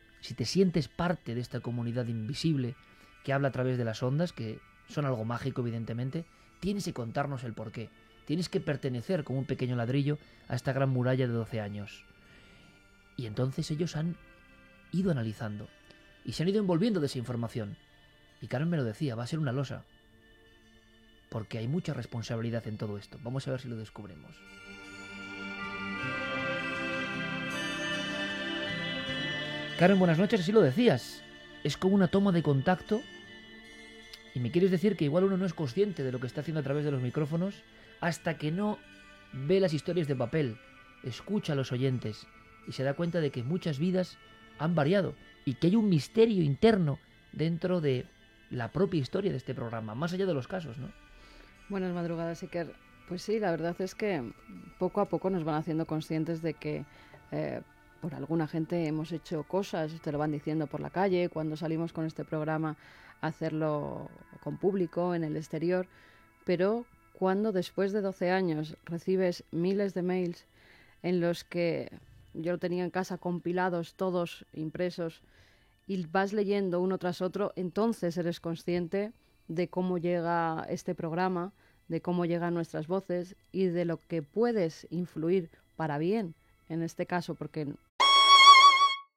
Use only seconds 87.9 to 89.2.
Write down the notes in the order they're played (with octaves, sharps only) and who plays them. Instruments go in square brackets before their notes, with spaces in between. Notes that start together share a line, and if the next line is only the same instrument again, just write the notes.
[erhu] C#6